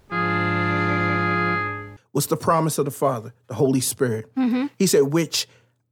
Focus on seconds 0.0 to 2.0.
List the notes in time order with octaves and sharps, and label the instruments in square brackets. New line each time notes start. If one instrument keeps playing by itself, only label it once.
[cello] G#2 D4 [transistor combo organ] F3 [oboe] G#4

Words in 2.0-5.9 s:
What's the promise of the Father? The Holy Spirit. Mm-hmm. He said, Which